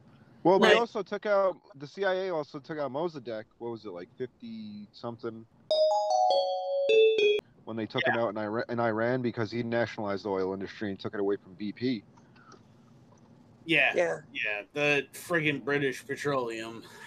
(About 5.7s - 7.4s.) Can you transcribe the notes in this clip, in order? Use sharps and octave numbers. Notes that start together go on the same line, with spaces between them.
D#5
G#5
F#5
C#5
A4
G#4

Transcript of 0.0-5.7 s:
Well, we also took out the CIA. Also took out Mossadegh. What was it like fifty something